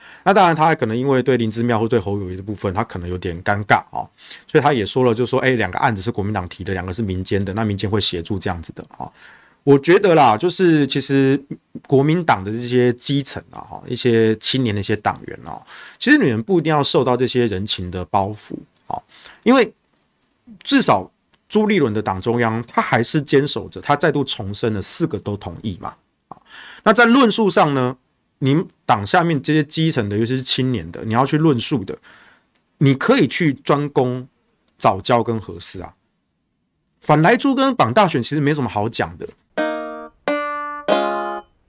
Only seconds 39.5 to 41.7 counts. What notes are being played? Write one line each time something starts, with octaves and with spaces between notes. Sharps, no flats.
A#3 D#4
D4
G#3 C#4 F4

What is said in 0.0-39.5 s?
那当然，他还可能因为对林智妙或对侯友宜的部分，他可能有点尴尬啊，所以他也说了，就说哎，两个案子是国民党提的，两个是民间的，那民间会协助这样子的啊。我觉得啦，就是其实国民党的这些基层啊，哈，一些青年的一些党员啊，其实你们不一定要受到这些人情的包袱啊，因为至少朱立伦的党中央，他还是坚守着，他再度重申了四个都同意嘛，啊，那在论述上呢，你们党下面这些基层的，尤其是青年的，你要去论述的，你可以去专攻早教跟核四啊，反莱猪跟绑大选其实没什么好讲的。